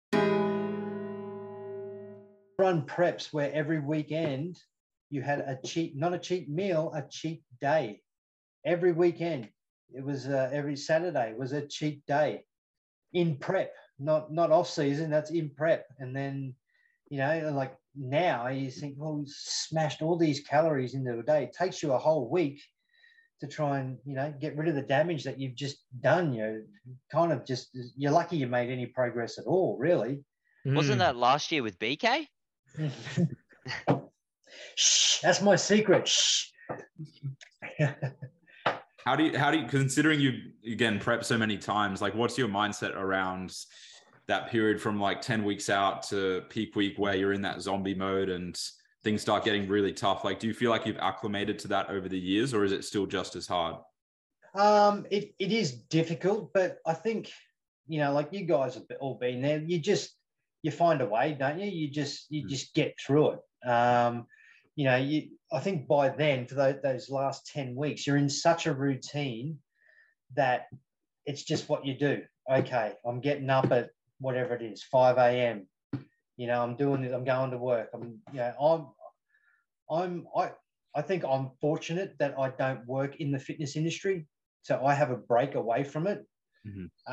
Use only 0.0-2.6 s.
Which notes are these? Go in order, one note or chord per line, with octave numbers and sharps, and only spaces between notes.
A2 E3 G#3 G4 G#4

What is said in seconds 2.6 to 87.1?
run preps where every weekend you had a cheap, not a cheap meal, a cheap day. Every weekend, it was uh, every Saturday was a cheap day in prep not not off season. That's in prep, and then you know, like now you think, well, we smashed all these calories into a day. It takes you a whole week to try and you know get rid of the damage that you've just done. You're kind of just you're lucky you made any progress at all, really. Wasn't mm. that last year with BK? Shh, that's my secret. Shh. how do you how do you considering you again prep so many times like what's your mindset around that period from like 10 weeks out to peak week where you're in that zombie mode and things start getting really tough. Like do you feel like you've acclimated to that over the years or is it still just as hard? Um it, it is difficult but i think you know like you guys have all been there. You just you find a way don't you? You just you hmm. just get through it. Um you know you i think by then for those, those last 10 weeks you're in such a routine that it's just what you do. Okay i'm getting up at whatever it is, 5 a.m. You know, I'm doing it, I'm going to work. I'm, you know, I'm, I'm, I, I think I'm fortunate that I don't work in the fitness industry. So I have a break away from it. Mm-hmm.